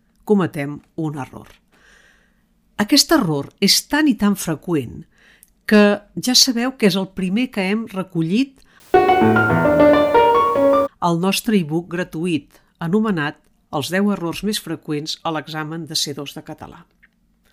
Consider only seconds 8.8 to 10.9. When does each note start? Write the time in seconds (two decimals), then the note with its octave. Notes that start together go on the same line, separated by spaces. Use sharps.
8.94 F#4
9.08 F#5
9.21 A2
9.36 F6
9.50 E2
9.65 D4
9.80 D4
9.93 D5
10.14 A#4
10.35 C#6
10.55 C#4
10.73 D6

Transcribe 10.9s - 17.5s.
el nostre e-book gratuït anomenat Els 10 errors més freqüents a l'examen de C2 de català.